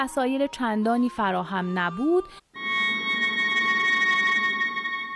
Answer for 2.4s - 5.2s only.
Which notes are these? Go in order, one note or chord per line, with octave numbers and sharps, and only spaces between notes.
C#6 A#6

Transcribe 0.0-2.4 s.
وسایل چندانی فراهم نبود